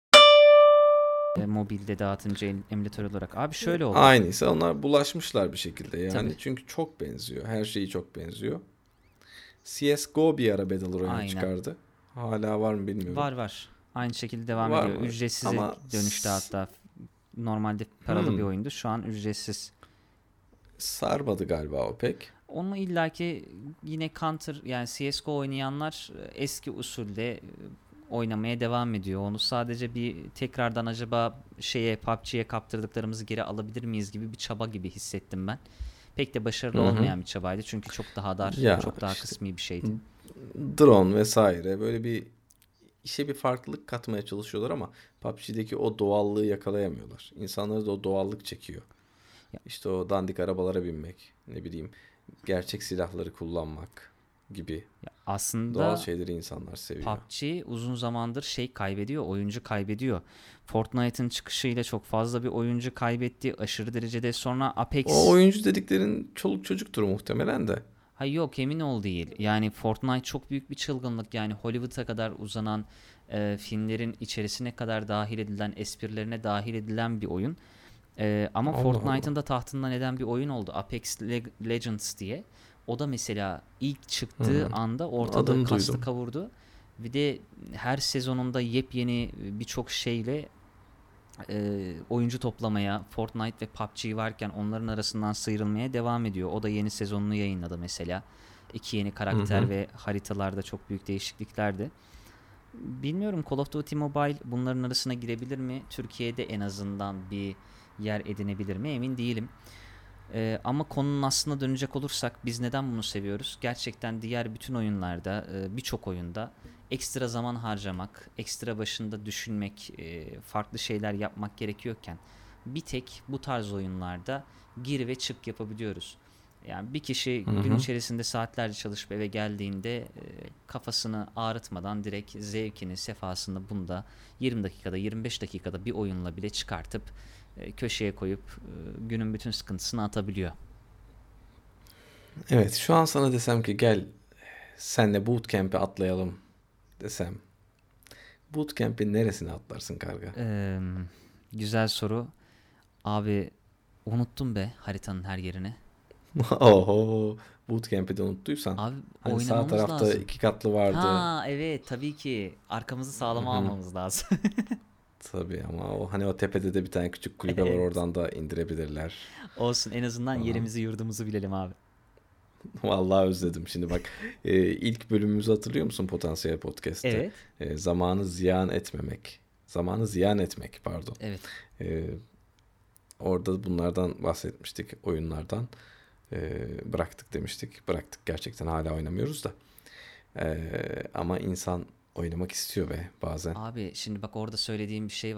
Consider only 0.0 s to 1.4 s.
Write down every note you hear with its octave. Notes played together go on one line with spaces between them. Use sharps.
D5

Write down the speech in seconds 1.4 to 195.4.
E, mobilde dağıtımcı em- emülatör olarak. Abi şöyle oldu. Aynıysa onlar bulaşmışlar bir şekilde yani. Tabii. Çünkü çok benziyor. Her şeyi çok benziyor. CSGO bir ara Battle Royale Aynen. çıkardı. Hala var mı bilmiyorum. Var var. Aynı şekilde devam Var ediyor. mı? Ücretsiz Ama dönüştü hatta. Normalde paralı Hmm. bir oyundu. Şu an ücretsiz. Sarmadı galiba o pek. Onu illaki yine Counter yani CSGO oynayanlar e, eski usulde e, oynamaya devam ediyor. Onu sadece bir tekrardan acaba şeye PUBG'ye kaptırdıklarımızı geri alabilir miyiz gibi bir çaba gibi hissettim ben. Pek de başarılı Hı hı. olmayan bir çabaydı. Çünkü çok daha dar, Ya çok daha işte. kısmi bir şeydi. drone vesaire böyle bir işe bir farklılık katmaya çalışıyorlar ama PUBG'deki o doğallığı yakalayamıyorlar. İnsanları da o doğallık çekiyor. Ya- İşte o dandik arabalara binmek, ne bileyim, gerçek silahları kullanmak gibi Ya aslında doğal şeyleri insanlar seviyor. PUBG uzun zamandır şey kaybediyor, oyuncu kaybediyor. Fortnite'ın çıkışıyla çok fazla bir oyuncu kaybetti. Aşırı derecede sonra Apex... O oyuncu dediklerin çoluk çocuktur muhtemelen de. Hayır yok emin ol değil. Yani Fortnite çok büyük bir çılgınlık. Yani Hollywood'a kadar uzanan e, filmlerin içerisine kadar dahil edilen, esprilerine dahil edilen bir oyun. E, ama Allah Fortnite'ın da tahtından eden bir oyun oldu. Apex Le- Legends diye. O da mesela ilk çıktığı Hı. anda ortada Adını kastı duydum. kavurdu. Bir de her sezonunda yepyeni birçok şeyle e, oyuncu toplamaya, Fortnite ve PUBG varken onların arasından sıyrılmaya devam ediyor. O da yeni sezonunu yayınladı mesela. İki yeni karakter Hı hı. ve haritalarda çok büyük değişikliklerdi. Bilmiyorum Call of Duty Mobile bunların arasına girebilir mi? Türkiye'de en azından bir yer edinebilir mi? Emin değilim. Ee, ama konunun aslına dönecek olursak biz neden bunu seviyoruz? Gerçekten diğer bütün oyunlarda, e, birçok oyunda ekstra zaman harcamak, ekstra başında düşünmek, e, farklı şeyler yapmak gerekiyorken bir tek bu tarz oyunlarda gir ve çık yapabiliyoruz. Yani bir kişi Hı hı. gün içerisinde saatlerce çalışıp eve geldiğinde e, kafasını ağrıtmadan direkt zevkini, sefasını bunda 20 dakikada, 25 dakikada bir oyunla bile çıkartıp e, köşeye koyup e, günün bütün sıkıntısını atabiliyor. Evet şu an sana desem ki gel senle bootcamp'e atlayalım desem. Bootcamp'in neresine atlarsın karga? Ee, güzel soru. Abi unuttum be haritanın her yerini. Oho bootcamp'i de unuttuysan. Abi Hani sağ tarafta lazım. iki katlı vardı. Ha evet tabii ki arkamızı sağlama almamız lazım. Tabii ama o hani o tepede de bir tane küçük kulübe var Evet. oradan da indirebilirler. Olsun en azından Tamam. yerimizi yurdumuzu bilelim abi. Vallahi özledim. Şimdi bak e, ilk bölümümüzü hatırlıyor musun Potansiyel Podcast'te? Evet. E, zamanı ziyan etmemek. Zamanı ziyan etmek pardon. Evet. E, orada bunlardan bahsetmiştik oyunlardan. E, bıraktık demiştik. Bıraktık gerçekten hala oynamıyoruz da. E, ama insan oynamak istiyor be bazen. Abi şimdi bak orada söylediğim bir şey